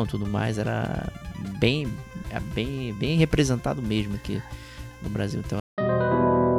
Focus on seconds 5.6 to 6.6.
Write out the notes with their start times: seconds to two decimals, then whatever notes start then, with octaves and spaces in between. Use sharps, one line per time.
5.78 E2 B2 G3 D#5
5.89 C5
6.01 B4
6.11 E2 B2 G3 E4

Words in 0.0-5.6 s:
tudo mais, era bem, é bem, bem representado mesmo aqui no Brasil. Então